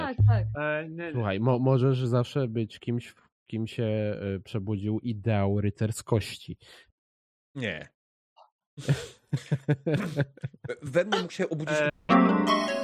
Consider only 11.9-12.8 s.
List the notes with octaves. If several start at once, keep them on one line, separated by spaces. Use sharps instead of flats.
F#3 A3 A#3 C4 F#4 G4
G#3 D4
D#5 E5 C6 C#6
C#5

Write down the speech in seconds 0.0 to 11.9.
tak, tak. E. Słuchaj, mo możesz zawsze być kimś, w kim się y, przebudził ideał rycerskości. Nie. We mnie mógł się obudzić Eee.